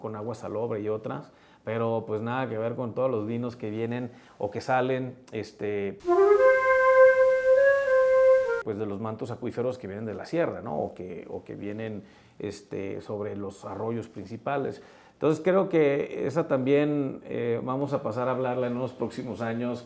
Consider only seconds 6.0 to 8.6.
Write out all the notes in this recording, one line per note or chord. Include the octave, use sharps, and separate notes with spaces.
F4
G4
G#4
C5
C5
C#5
C5
A#4